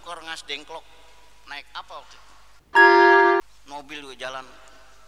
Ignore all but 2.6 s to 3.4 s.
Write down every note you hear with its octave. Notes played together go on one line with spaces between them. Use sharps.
F4 G4 A#5 G#6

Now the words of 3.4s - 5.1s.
Mobil jalan